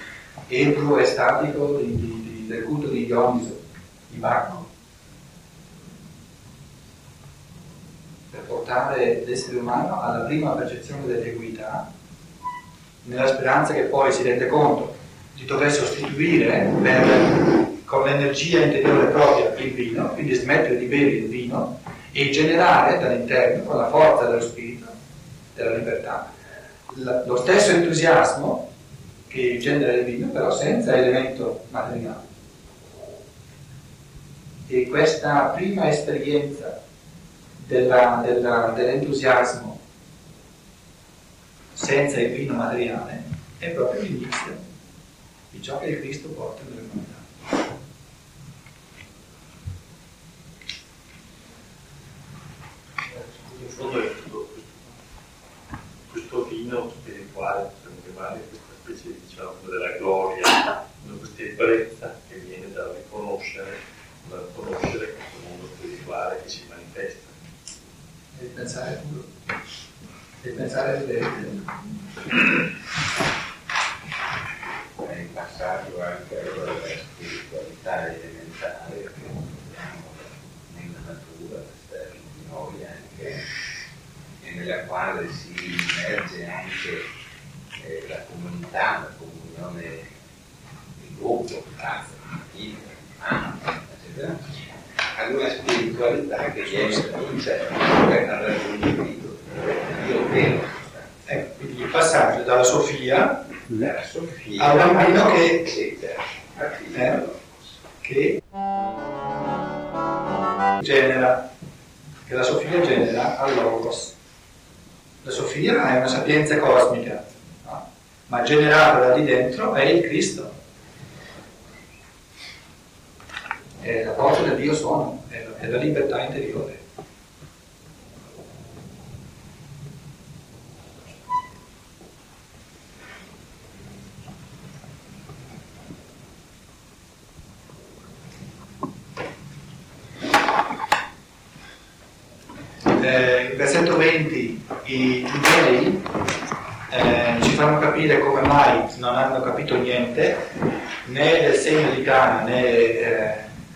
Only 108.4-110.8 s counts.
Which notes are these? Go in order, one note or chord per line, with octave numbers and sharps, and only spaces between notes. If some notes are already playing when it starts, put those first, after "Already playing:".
G3
A2
C#3 D4
D2 C#4
D4
F#3
C#4
D2 D4
D2
C#4 E4
F#3
G2 D4
F#4 A4
G2
G4 B4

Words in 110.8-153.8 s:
genera, che la Sofia genera al Logos. La Sofia è una sapienza cosmica, no? ma generata da lì dentro è il Cristo. È la porta del Dio sono, è la, è la libertà interiore. Eh, il versetto 20, i giudei eh, ci fanno capire come mai non hanno capito niente né del segno di Cana né, eh,